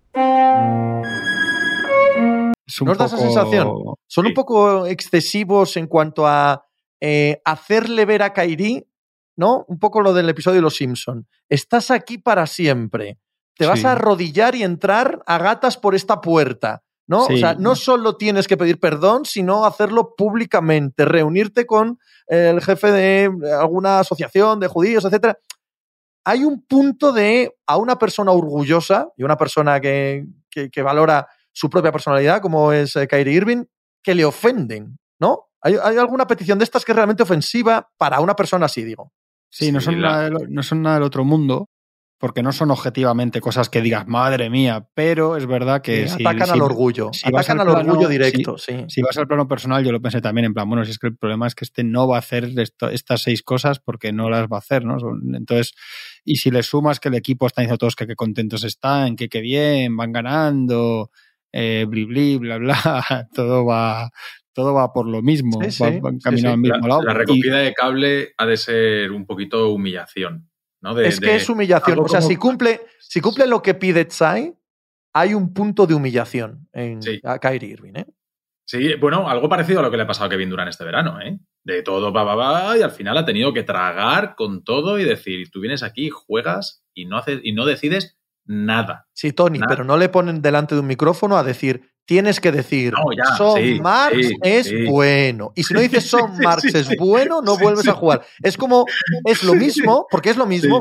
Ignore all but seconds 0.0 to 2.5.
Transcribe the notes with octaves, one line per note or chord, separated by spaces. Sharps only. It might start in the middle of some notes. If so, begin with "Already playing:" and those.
C4
A#2
G#6
C#5
A#3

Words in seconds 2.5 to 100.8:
Es ¿No esa sensación? Son Sí. un poco excesivos en cuanto a eh, hacerle ver a Kyrie, ¿no? Un poco lo del episodio de Los Simpson. Estás aquí para siempre. Te vas a arrodillar y entrar a gatas por esta puerta. ¿no? Sí. O sea, no solo tienes que pedir perdón, sino hacerlo públicamente, reunirte con el jefe de alguna asociación de judíos, etcétera. Hay un punto de a una persona orgullosa y una persona que, que- que valora su propia personalidad, como es eh, Kyrie Irving, que le ofenden, ¿no? Hay, hay alguna petición de estas que es realmente ofensiva para una persona así, digo. Sí, no, Sí, son la- nada del, no son nada del otro mundo, porque no son objetivamente cosas que digas, madre mía, pero es verdad que si, atacan si- al orgullo. si atacan al al plano- orgullo directo, sí. si vas al plano personal, yo lo pensé también en plan, bueno, si es que el problema es que este no va a hacer esto- estas seis cosas porque no las va a hacer, ¿no? Entonces, y si le sumas que el equipo está diciendo todos que qué contentos están, que qué bien, van ganando, eh, bli, bli, bla, bla, todo va, todo va por lo mismo, Sí, sí, van, van sí, caminando sí. al mismo La, lado. la Y- recogida de cable ha de ser un poquito humillación. ¿no? De- es que de- es humillación. O sea, como- si cumple, si cumple lo que pide Tsai, hay un punto de humillación en Sí. a Kyrie Irving, ¿eh? Sí, bueno, algo parecido a lo que le ha pasado a Kevin Durant este verano, ¿eh? De todo va, va, va, y al final ha tenido que tragar con todo y decir, tú vienes aquí, juegas y no, haces, y no decides nada. Sí, Tony, Nada. pero no le ponen delante de un micrófono a decir, tienes que decir, No, ya, Son sí, Marx sí, es sí. bueno. Y si no dices Son Marx sí, es bueno, no Sí, vuelves sí. a jugar. Es como, es lo mismo, porque es lo mismo, Sí.